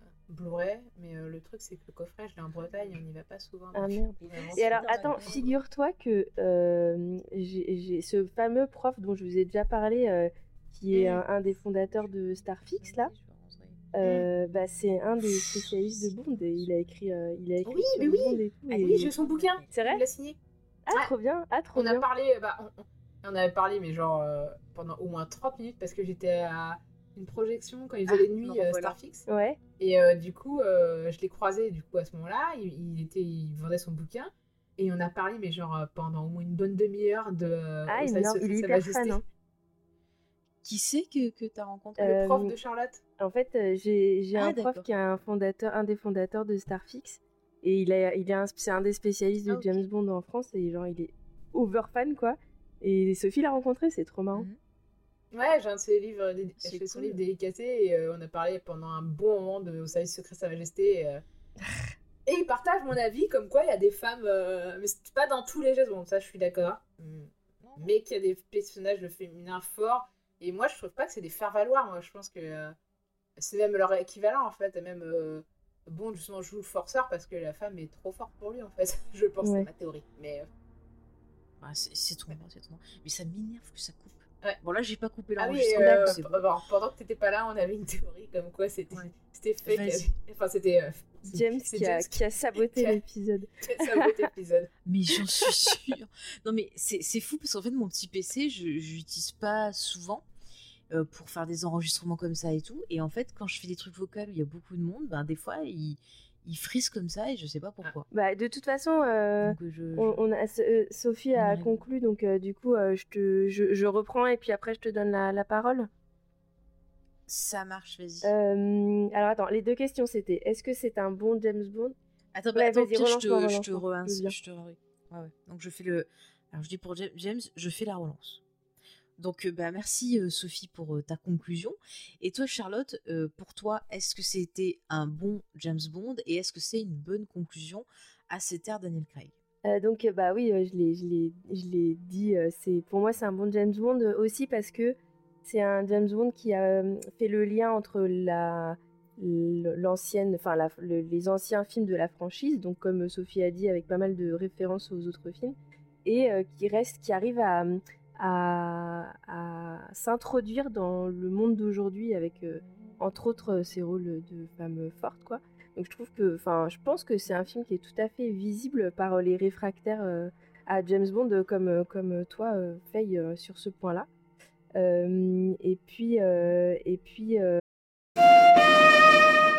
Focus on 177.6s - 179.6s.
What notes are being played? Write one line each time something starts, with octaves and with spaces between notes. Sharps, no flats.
F5
D#5